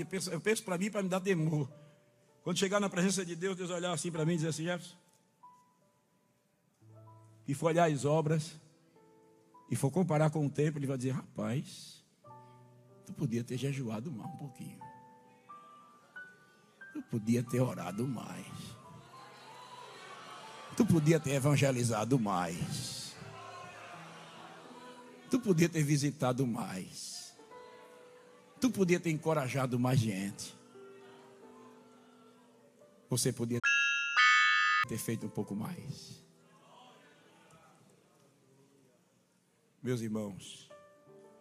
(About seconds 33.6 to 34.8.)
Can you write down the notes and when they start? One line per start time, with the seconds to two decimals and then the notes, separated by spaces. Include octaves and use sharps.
33.64 F6 G#6 E7 F7
34.17 D#6 F#6 A6 B6 C#7 G7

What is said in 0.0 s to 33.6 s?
eu penso, eu penso para mim para me dar temor. Quando chegar na presença de Deus, Deus olhar assim para mim e dizer assim: Jefferson, e for olhar as obras, e for comparar com o tempo, ele vai dizer: rapaz, tu podia ter jejuado mais um pouquinho. Tu podia ter orado mais. Tu podia ter evangelizado mais. Tu podia ter visitado mais. Tu podia ter encorajado mais gente. Você podia